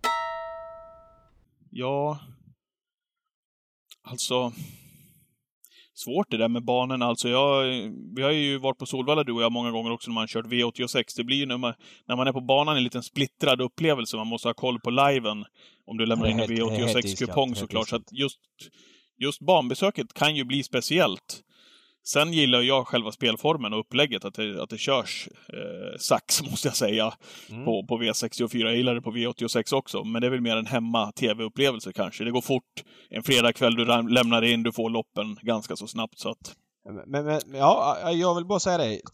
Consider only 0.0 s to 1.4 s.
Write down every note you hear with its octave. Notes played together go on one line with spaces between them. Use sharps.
E5 A#5